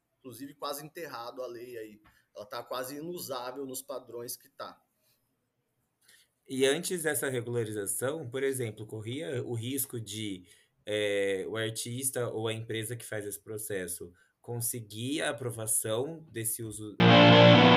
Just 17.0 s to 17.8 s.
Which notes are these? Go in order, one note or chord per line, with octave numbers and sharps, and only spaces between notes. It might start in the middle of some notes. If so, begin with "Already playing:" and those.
Already playing: A#2 F3
D4
D4
B3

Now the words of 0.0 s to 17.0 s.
inclusive, quase enterrado a lei aí. Ela está quase inusável nos padrões que está. E antes dessa regularização, por exemplo, corria o risco de é, o artista ou a empresa que faz esse processo conseguir a aprovação desse uso